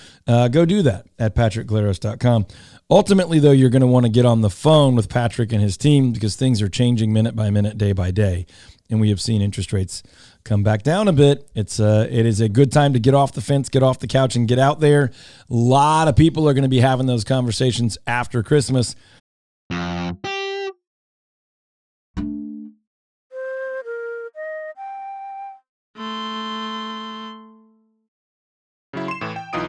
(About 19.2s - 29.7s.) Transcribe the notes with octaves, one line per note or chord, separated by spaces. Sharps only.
F2
G4
A3 D4
C5
A#4
D#5
G5
A3 C6
C#3 F#3 E4
C6 E7
A2 E3
G5
B1 E3 D#4 F4 D#6 D7